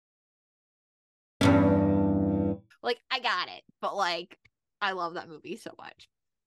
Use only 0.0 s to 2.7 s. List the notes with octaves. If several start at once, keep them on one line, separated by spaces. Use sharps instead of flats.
E2 G2 C#4